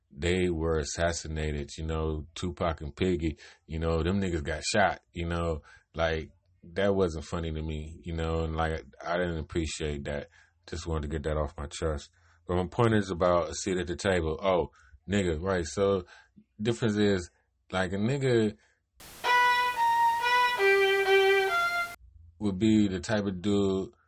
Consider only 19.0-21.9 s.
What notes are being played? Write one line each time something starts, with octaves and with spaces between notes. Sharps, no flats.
B4
A#5
B4
G4
G4
F5